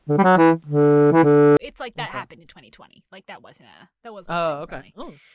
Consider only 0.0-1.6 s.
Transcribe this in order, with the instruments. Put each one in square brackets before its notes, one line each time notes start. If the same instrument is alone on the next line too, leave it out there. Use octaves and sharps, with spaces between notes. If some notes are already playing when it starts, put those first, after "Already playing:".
[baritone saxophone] D3
G3
F#3
E3
D3
E3
D3